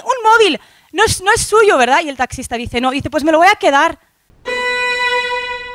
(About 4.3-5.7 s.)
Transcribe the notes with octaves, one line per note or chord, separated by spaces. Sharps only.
B4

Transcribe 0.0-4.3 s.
un móvil! No es, suyo, ¿verdad? Y el taxista dice, no, dice, pues me lo voy a quedar.